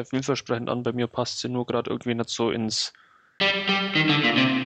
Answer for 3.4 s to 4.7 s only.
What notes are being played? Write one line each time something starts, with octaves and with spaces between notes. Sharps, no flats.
G3
G3
D#3
D3
A#2
C3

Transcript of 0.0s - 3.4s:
vielversprechend an. Bei mir passt sie nur gerade irgendwie nicht so ins